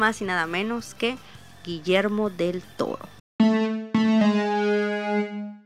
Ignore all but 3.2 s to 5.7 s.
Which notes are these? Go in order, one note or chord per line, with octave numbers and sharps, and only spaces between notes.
A3
A3
G#3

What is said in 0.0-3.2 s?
más y nada menos que Guillermo del Toro.